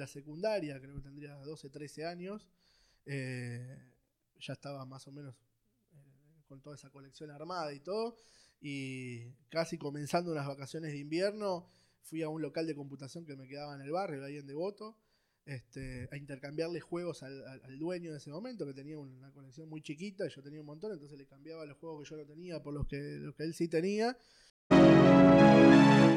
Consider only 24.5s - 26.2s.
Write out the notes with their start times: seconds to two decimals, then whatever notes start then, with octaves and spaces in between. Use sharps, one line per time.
24.70 D#2 C#3 F#3 C#4 E4 D#5
25.05 E5
25.38 C#3 E3 G#3 C#4 E4 G#5
25.72 A5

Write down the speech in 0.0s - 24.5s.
la secundaria, creo que tendría 12, 13 años, eh, ya estaba más o menos eh, con toda esa colección armada y todo, y casi comenzando unas vacaciones de invierno, fui a un local de computación que me quedaba en el barrio, ahí en Devoto, este, a intercambiarle juegos al, al- al dueño de ese momento, que tenía una colección muy chiquita, y yo tenía un montón, entonces le cambiaba los juegos que yo no tenía por los que, los que él sí tenía,